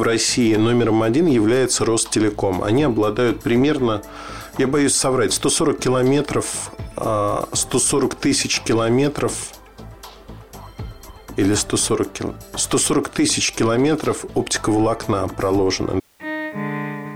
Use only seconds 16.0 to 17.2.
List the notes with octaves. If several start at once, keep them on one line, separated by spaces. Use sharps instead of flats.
D#4
D3 G#3